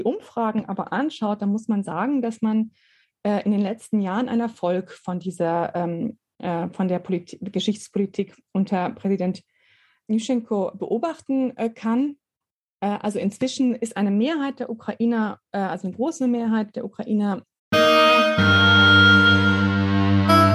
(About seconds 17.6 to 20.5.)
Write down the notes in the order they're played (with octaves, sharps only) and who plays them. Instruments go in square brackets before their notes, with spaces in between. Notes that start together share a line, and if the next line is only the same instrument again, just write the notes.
[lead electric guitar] A#3 [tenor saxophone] D#4
[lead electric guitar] G2 [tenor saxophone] A#4
[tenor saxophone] E4